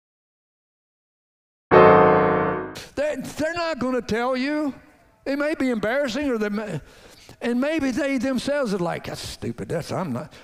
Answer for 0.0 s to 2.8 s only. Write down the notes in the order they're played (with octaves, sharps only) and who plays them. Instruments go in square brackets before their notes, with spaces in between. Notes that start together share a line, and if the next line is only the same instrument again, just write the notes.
[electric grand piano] G#1 F#2 F#4 A4 C5 D#5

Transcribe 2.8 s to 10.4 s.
they're, they're not going to tell you. It may be embarrassing or they may, and maybe they themselves are like, that's stupid, that's I'm not.